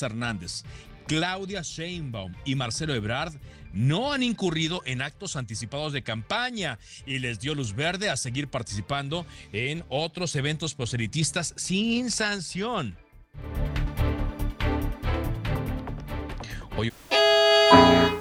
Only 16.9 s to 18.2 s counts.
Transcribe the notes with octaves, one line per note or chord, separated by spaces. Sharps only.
G#4 E5
A#1 F2 B5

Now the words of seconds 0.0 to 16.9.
Hernández, Claudia Sheinbaum y Marcelo Ebrard no han incurrido en actos anticipados de campaña y les dio luz verde a seguir participando en otros eventos proselitistas sin sanción. Hoy